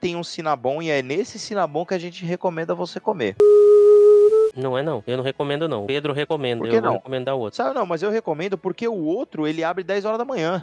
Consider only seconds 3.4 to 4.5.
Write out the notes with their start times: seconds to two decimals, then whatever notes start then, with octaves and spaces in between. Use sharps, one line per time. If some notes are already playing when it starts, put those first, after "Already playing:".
Already playing: G#4
4.30 A4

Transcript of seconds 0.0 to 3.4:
tem um Cinnabon e é nesse Cinnabon que a gente recomenda você comer.